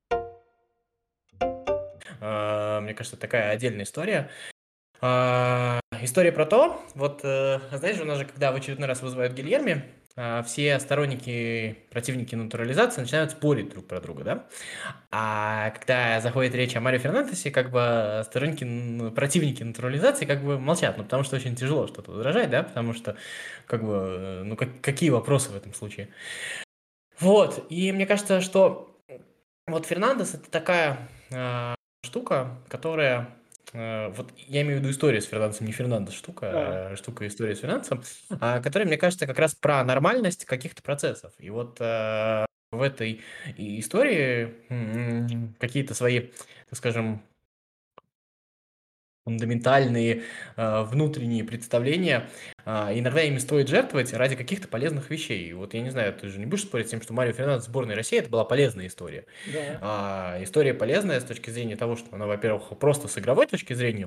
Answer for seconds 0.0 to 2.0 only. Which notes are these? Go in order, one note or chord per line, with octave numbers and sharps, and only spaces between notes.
F4 A#4
C4 F4
D4 G4